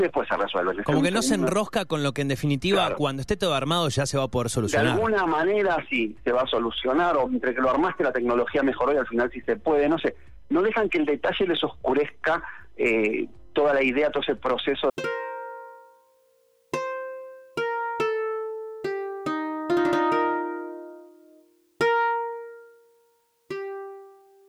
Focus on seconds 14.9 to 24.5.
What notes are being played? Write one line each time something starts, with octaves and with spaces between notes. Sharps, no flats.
C5
A#4
C5
A#4
A4
G4
D#4
F4
D#4
D4
D#4
A#4
A#4
G4